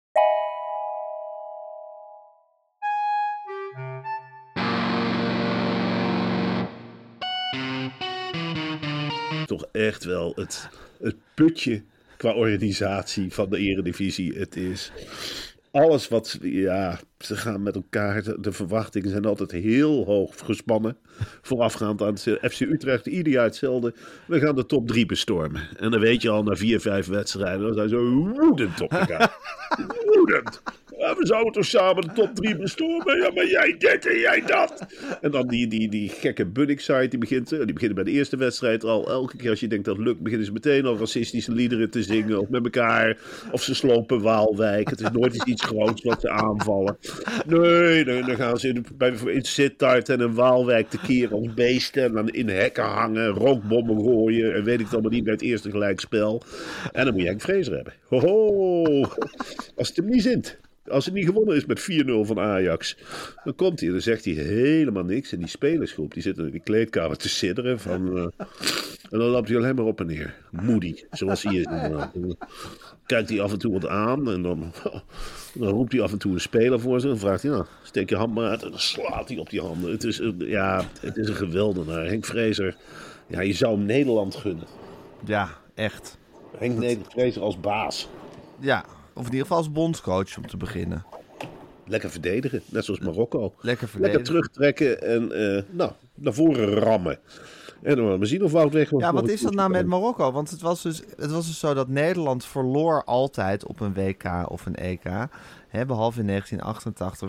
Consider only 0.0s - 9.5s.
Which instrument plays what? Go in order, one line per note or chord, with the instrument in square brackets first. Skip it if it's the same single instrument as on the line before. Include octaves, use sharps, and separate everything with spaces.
[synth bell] D#5 E5 F#5 G#5 B5
[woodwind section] G#5
G4
C3
A5
[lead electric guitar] F#2 A#2
F#5
C3
F#4
E3
D#3
D3
A#4
D#3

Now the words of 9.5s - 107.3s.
toch echt wel het, het putje qua organisatie van de eredivisie. Het is alles wat, ja, ze gaan met elkaar, de, de verwachtingen zijn altijd heel hoog gespannen. Voorafgaand aan het FC Utrecht, ieder jaar hetzelfde. We gaan de top 3 bestormen. En dan weet je al na vier, vijf wedstrijden, dan zijn ze woedend op elkaar. woedend. "Ah, we zouden toch samen de top 3 bestormen? Ja, maar jij dit en jij dat. En dan die, die, die gekke Bunnik-site, die begint, eh, die beginnen bij de eerste wedstrijd al. Elke keer als je denkt dat lukt, beginnen ze meteen al racistische liederen te zingen. Of met elkaar. Of ze slopen Waalwijk. Het is nooit eens iets groots wat ze aanvallen. Nee, nee dan gaan ze in, bij, in Sittard en in Waalwijk te keren als beesten. En dan in hekken hangen, rookbommen gooien. En weet ik het allemaal niet bij het eerste gelijkspel. En dan moet je Henk Vrezer hebben. Hoho, als het hem niet zint. Als het niet gewonnen is met 4-0 van Ajax, dan komt hij en dan zegt hij helemaal niks. En die spelersgroep die zit in die kleedkamer te sidderen. Van, eh, en dan loopt hij alleen maar op en neer. Moody, zoals hij is. dan kijkt hij af en toe wat aan en dan, dan roept hij af en toe een speler voor zich. En vraagt hij, nou, steek je hand maar uit. En dan slaat hij op die handen. Het is, een- ja, het is een geweldenaar. Henk Vrezer, ja, je zou hem Nederland gunnen. Ja, echt. Henk Vrezer als baas. Ja, of in ieder geval als bondscoach om te beginnen. Lekker verdedigen, net zoals Marokko. Lekker Lekker verdedigen. terugtrekken en eh, nou, naar voren rammen. En dan maar zien of Wout weg Ja, wat is dat nou met Marokko? Want het was, dus, het was dus zo dat Nederland verloor altijd op een WK of een EK. Hè, behalve in 1988